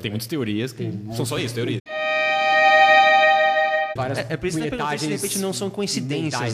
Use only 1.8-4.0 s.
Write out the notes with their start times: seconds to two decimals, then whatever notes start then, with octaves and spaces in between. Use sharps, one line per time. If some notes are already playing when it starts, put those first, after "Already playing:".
1.93 D#5 G5